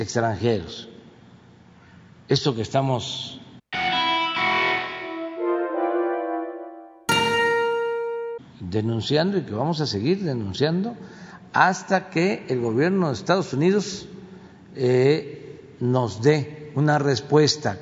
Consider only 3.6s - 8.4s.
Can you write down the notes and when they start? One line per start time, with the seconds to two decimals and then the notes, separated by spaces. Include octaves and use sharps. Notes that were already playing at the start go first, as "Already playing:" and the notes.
3.74 F2 F#5
3.93 E4
4.36 E4 F#4
5.01 E4
5.36 F4 A4 A#4 C5 D#5
5.70 E4 F4 B4 C#5 D5 G5
7.09 A#4 A#5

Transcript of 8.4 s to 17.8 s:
denunciando y que vamos a seguir denunciando hasta que el gobierno de Estados Unidos eh, nos dé una respuesta